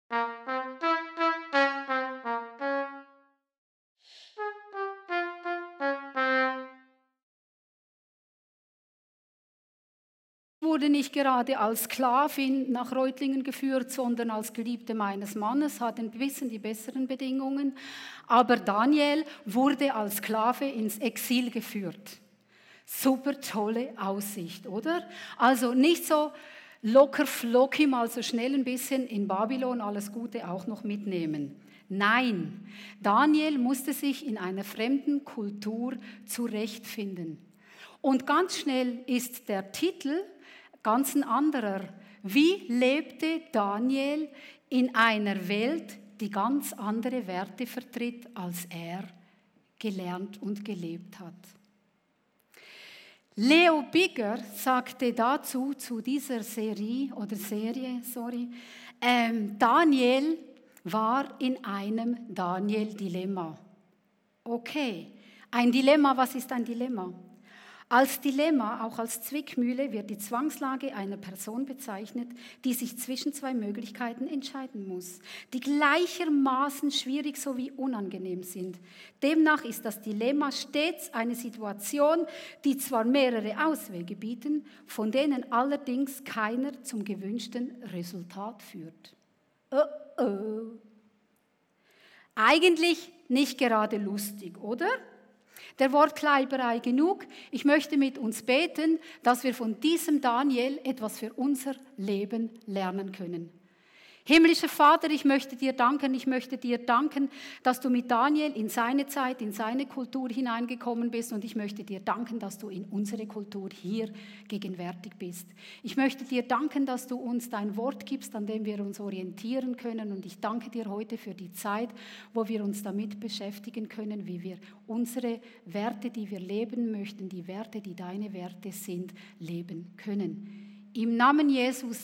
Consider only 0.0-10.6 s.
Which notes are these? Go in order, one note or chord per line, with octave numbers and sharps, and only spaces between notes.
A#3
C4
E4
E4
C#4
C4
A#3
C#4
G#4
G4
F4
F4
C#4
C4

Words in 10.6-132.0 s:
wurde nicht gerade als Sklavin nach Reutlingen geführt, sondern als Geliebte meines Mannes, hatte ein bisschen die besseren Bedingungen. Aber Daniel wurde als Sklave ins Exil geführt. Super tolle Aussicht, oder? Also nicht so locker flockig mal so schnell ein bisschen in Babylon alles Gute auch noch mitnehmen. Nein, Daniel musste sich in einer fremden Kultur zurechtfinden. Und ganz schnell ist der Titel ganz ein anderer. Wie lebte Daniel in einer Welt, die ganz andere Werte vertritt, als er gelernt und gelebt hat? Leo Bigger sagte dazu, zu dieser Serie oder Serie, sorry, ähm, Daniel war in einem Daniel-Dilemma. Okay, ein Dilemma, was ist ein Dilemma? Als Dilemma, auch als Zwickmühle, wird die Zwangslage einer Person bezeichnet, die sich zwischen zwei Möglichkeiten entscheiden muss, die gleichermaßen schwierig sowie unangenehm sind. Demnach ist das Dilemma stets eine Situation, die zwar mehrere Auswege bieten, von denen allerdings keiner zum gewünschten Resultat führt. Oh oh. Eigentlich nicht gerade lustig, oder? Der Wortkleiberei genug. Ich möchte mit uns beten, dass wir von diesem Daniel etwas für unser Leben lernen können. Himmlischer Vater, ich möchte dir danken, ich möchte dir danken, dass du mit Daniel in seine Zeit, in seine Kultur hineingekommen bist und ich möchte dir danken, dass du in unsere Kultur hier gegenwärtig bist. Ich möchte dir danken, dass du uns dein Wort gibst, an dem wir uns orientieren können und ich danke dir heute für die Zeit, wo wir uns damit beschäftigen können, wie wir unsere Werte, die wir leben möchten, die Werte, die deine Werte sind, leben können. Im Namen Jesus